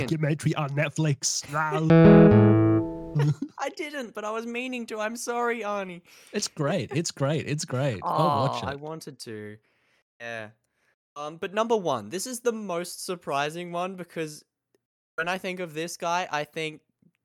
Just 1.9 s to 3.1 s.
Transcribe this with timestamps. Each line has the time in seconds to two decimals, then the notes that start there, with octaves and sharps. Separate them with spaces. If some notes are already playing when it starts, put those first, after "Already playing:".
Already playing: E3
2.05 G#3
2.31 A2